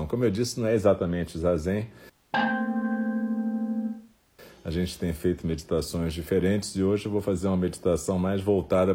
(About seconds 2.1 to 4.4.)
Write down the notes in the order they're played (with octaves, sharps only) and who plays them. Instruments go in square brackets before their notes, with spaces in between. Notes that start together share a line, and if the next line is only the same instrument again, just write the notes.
[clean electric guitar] A3 A#3 C4 C5 G5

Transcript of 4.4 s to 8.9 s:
a gente tem feito meditações diferentes e hoje eu vou fazer uma meditação mais voltada